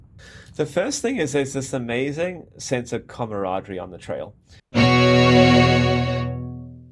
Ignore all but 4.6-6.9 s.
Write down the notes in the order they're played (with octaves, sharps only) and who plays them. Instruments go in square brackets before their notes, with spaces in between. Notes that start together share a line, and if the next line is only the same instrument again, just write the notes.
[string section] E2 B2 F#4 C#5